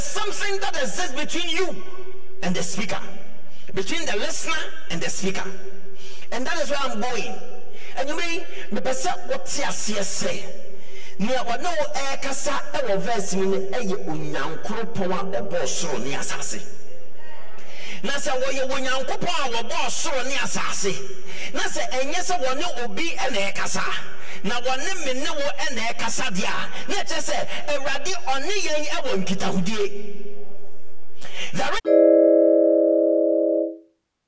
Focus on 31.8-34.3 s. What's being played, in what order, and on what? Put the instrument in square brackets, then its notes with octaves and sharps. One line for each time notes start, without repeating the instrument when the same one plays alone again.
[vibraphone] E4 G#4 C5 D5 D#5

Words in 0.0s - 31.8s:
is something that exists between you and the speaker between the listener and the speaker and that is where i'm going. Ɛnwuma yi mepɛ sɛ wote aseɛ sɛ nea ɔne wo ɛrekasa ɛwɔ verse mu no ɛyɛ onyankoropɔn a ɔbɔɔ soro ne asase. Na sɛ wɔyɛ onyankopɔn a wɔbɔɔ soro ne asase na sɛ ɛnyɛ sɛ wɔne obi ɛna ɛkasa na wɔne me ne wo ɛna ɛkasa deɛ a na ɛkyerɛ sɛ awurade ɔne yɛn ɛwɔ nkitahodie. There